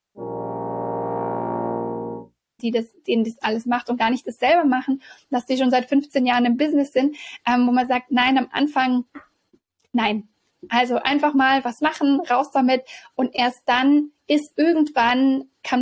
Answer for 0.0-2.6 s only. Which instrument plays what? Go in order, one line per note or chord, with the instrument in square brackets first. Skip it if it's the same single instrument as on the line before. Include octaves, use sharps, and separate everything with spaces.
[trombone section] A#1 A#2 G3 C#4 A#4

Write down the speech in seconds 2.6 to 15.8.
die das, denen das alles macht und gar nicht das selber machen, dass die schon seit 15 Jahren im Business Sind, ähm, wo man sagt, nein, am Anfang, nein. Also einfach mal was machen, raus damit und erst dann ist irgendwann, kann